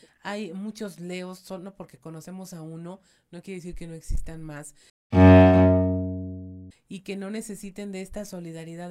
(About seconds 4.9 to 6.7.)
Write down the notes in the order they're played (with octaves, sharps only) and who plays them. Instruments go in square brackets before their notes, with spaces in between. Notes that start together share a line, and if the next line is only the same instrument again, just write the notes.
[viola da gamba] F#2